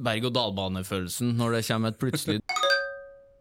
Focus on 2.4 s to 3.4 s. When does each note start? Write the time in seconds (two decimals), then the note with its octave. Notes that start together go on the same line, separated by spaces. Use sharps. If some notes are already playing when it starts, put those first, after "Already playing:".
2.49 F#5
2.56 D#6
2.63 C#5
2.70 G6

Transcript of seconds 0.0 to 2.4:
berg-og-dal-bane-følelsen når det kommer et plutselig.